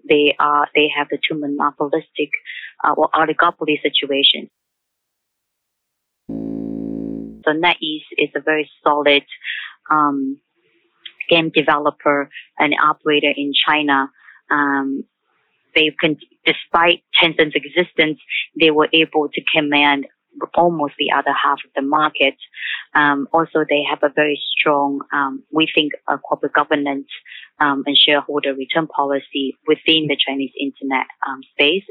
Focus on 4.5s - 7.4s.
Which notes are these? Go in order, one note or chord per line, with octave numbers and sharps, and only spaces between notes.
A1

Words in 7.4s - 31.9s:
So NetEase is a very solid um, game developer and operator in China. Um, they can, despite Tencent's existence, they were able to command almost the other half of the market. Um, also, they have a very strong, um, we think, a corporate governance um, and shareholder return policy within the Chinese internet um, space.